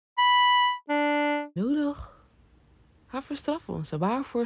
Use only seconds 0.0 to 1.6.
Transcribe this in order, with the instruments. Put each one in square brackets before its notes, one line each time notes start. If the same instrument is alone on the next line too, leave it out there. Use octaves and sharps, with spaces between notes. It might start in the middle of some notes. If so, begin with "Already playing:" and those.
[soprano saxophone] B5
D4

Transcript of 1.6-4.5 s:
nodig. Waarvoor straffen we ons? Waarvoor